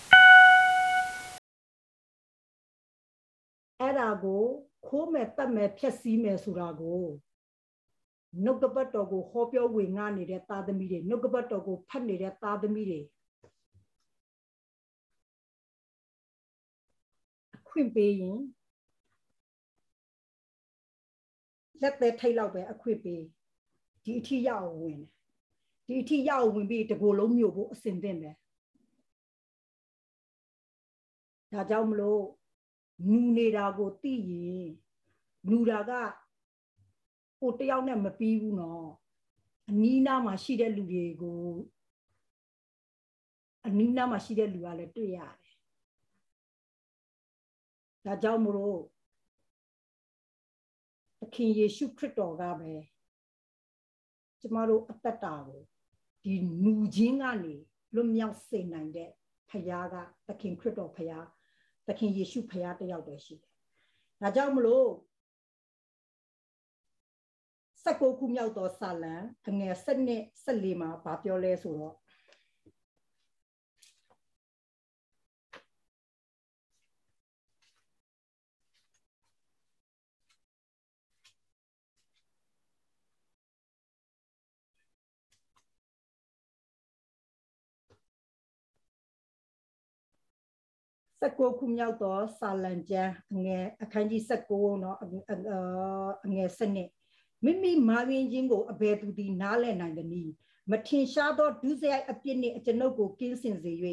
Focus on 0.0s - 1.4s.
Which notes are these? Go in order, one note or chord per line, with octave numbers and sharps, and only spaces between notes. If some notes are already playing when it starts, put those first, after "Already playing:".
F#5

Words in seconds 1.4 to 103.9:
အဲ့ဒါကိုခိုးမဲ့တတ်မဲ့ဖြက်စီးမဲ့ဆိုတာကိုနှုတ်ကပတ်တော်ကိုဟောပြောဝေငှနေတဲ့သားသမီးတွေနှုတ်ကပတ်တော်ကိုဖတ်နေတဲ့သားသမီးတွေခွင့်ပေးရင်လက်သက်ထိတ်လောက်ပဲအခွင့်ပေးဒီအထီရအောင်ဝင်တယ်ဒီအထီရအောင်ဝင်ပြီးတကိုယ်လုံးမြို့ဖို့အစင်သင့်တယ်ဒါကြောင့်မလို့နူနေတာကိုသိရင်နူတာကကိုတယောက်နဲ့မပြီးဘူးနော်အနီးနားမှာရှိတဲ့လူတွေကိုအနီးနားမှာရှိတဲ့လူကလည်းတွေ့ရတယ်ဒါကြောင့်မလို့သခင်ယေရှုခရစ်တော်ကပဲကျမတို့အသက်တာကိုဒီနူခြင်းကနေလွတ်မြောက်စေနိုင်တဲ့ဖခင်ကသခင်ခရစ်တော်ဖခင်သခင်ယေရှုဖခင်တယောက်တည်းရှိတယ်။ဒါကြောင့်မလို့ 16ခုမြောက်သောစာလံ အငယ်7နဲ့14မှာဗာပြောလဲဆိုတော့ 16ခုမြောက်သောစာလံကျမ်းအငယ်အခန်းကြီး16နော် အငယ်စနစ်မိမိမာရင်ချင်းကိုအဘယ်သူသည်နားလည်နိုင်သနည်းမထင်ရှားသောဒုစရိုက်အပြစ်နှင့်အကျွန်ုပ်ကိုကင်းစင်စေ၍